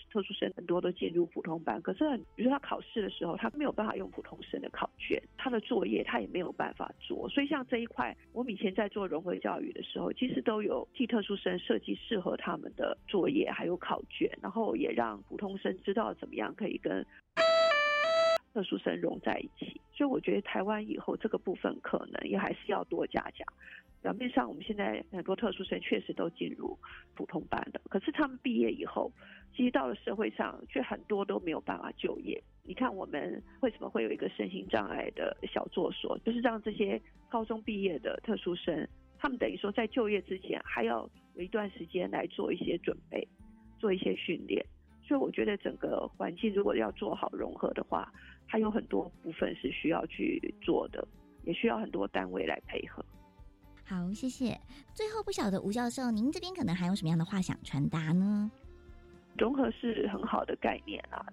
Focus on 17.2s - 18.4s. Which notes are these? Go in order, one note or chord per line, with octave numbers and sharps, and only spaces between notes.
E5
D5
E5